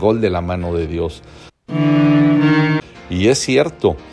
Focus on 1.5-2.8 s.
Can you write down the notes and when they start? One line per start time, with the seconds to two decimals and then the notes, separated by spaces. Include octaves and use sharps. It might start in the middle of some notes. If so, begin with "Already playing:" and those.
1.71 D3 E3
2.39 D#3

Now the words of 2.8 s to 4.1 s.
Y es cierto,